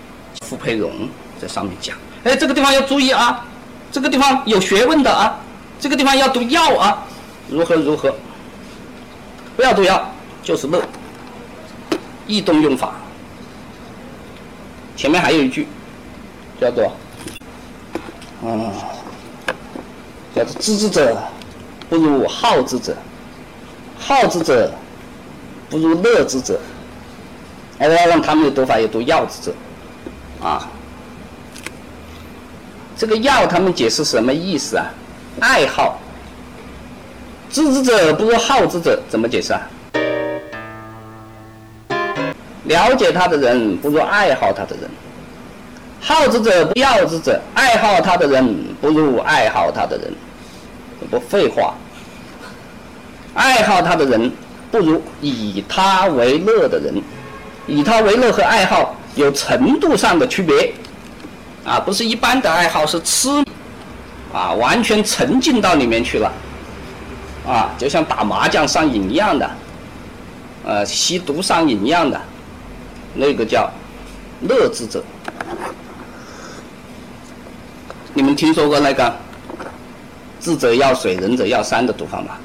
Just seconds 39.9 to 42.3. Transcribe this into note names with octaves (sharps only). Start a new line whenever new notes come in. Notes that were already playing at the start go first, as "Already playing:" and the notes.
B2 D#4 G4 A#4 C#5 D5
A2
G#3 F4 G4
D#3 C#4 B4 C5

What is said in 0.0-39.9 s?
傅佩荣在上面讲，哎，这个地方要注意啊，这个地方有学问的啊，这个地方要读要啊。如何如何？不要读要，就是乐。异动用法。前面还有一句，叫做“嗯，叫做知之者不如好之者，好之者不如乐之者。”还要让他们的读法也读要之者，啊，这个要他们解释什么意思啊？爱好。知之者不如好之者，怎么解释啊？